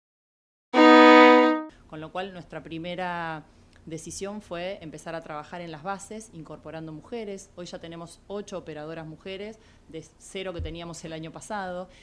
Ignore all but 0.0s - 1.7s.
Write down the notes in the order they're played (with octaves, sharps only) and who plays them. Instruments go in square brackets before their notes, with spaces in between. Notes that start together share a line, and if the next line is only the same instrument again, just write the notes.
[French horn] B3 [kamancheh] D#4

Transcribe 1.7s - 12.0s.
Con lo cual, nuestra primera decisión fue empezar a trabajar en las bases, incorporando mujeres. Hoy ya tenemos ocho operadoras mujeres, de cero que teníamos el año pasado.